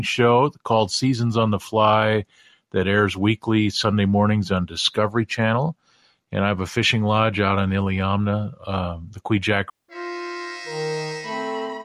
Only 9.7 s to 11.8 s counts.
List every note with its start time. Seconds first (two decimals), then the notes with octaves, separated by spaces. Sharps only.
9.91 D#4 F4 C5 E5
10.67 D#3 A#4
11.25 A3 C4 B5